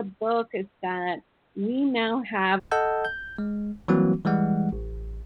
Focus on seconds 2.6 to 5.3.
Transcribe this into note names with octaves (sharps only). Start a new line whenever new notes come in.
A4 D#5 F#5 A5 E6 G6
G6
G#3
E3 F#3 G3 A#3 C4 F#4
E3 G3 G#3 F#5
A1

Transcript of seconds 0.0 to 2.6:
book is that we now have